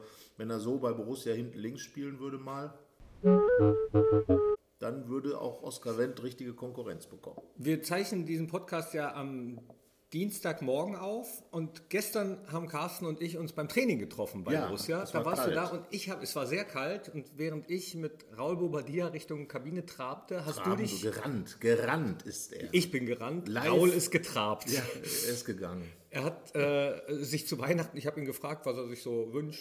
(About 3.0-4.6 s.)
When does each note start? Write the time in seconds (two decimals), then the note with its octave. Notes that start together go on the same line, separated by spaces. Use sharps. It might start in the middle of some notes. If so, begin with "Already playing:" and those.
3.24 F#3 G#4
3.48 B4
3.59 G#2 A4
3.94 G#2 A4
4.12 G#2
4.29 F#2 G#4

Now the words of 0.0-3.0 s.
wenn er so bei Borussia hinten links spielen würde mal,